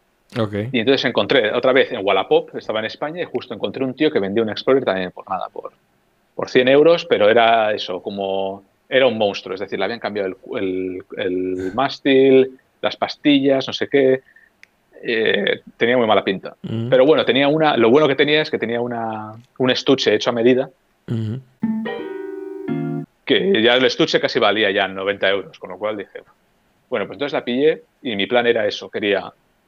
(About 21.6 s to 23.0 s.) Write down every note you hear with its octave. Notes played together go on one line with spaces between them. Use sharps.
A3
G#4 A#4 B4 D5 F5 G5
D#4 F#4 G4
D#3 A#3 C#4 F4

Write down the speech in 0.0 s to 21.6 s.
Okay. Y entonces encontré otra vez en Wallapop, estaba en España y justo encontré un tío que vendía un Explorer también por nada, por, por 100 euros, pero era eso, como era un monstruo, es decir, le habían cambiado el, el, mástil, las pastillas, no sé qué, eh, tenía muy mala pinta. Mm. Pero bueno, tenía una, lo bueno que tenía es que tenía una, un estuche hecho a medida, mm-hmm.